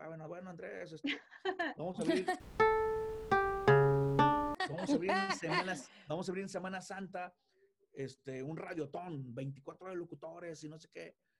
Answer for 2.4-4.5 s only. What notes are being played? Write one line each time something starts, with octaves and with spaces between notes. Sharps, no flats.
A4
G4
C#3
D4